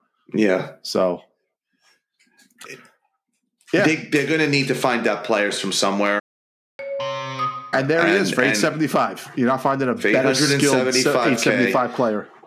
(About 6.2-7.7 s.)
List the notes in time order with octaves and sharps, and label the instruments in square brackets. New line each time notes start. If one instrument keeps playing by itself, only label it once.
[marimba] C#5
[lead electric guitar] C3
[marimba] D#6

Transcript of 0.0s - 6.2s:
Yeah. So yeah. They, are going to need to find out players from somewhere.